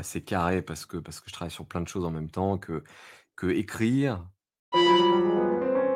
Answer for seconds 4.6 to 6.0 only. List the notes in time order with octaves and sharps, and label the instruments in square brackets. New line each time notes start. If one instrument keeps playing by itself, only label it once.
[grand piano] F3 [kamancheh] B5
[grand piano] F#3
G3
G3
G#3
B3
B3
C4
C#4